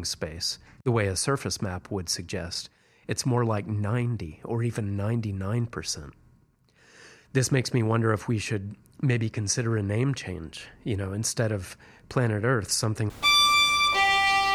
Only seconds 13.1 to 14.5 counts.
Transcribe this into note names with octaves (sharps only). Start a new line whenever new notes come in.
D6
G4